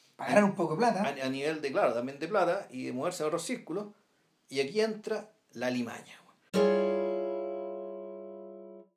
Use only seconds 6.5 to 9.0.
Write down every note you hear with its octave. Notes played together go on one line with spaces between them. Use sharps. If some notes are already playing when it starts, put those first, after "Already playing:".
G3 E4 F4 G#4 C#5 F5